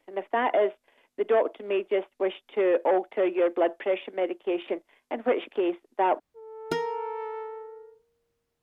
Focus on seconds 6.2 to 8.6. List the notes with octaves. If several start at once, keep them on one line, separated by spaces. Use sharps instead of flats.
A4
A#4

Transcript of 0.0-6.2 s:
And if that is, the doctor may just wish to alter your blood pressure medication, in which case that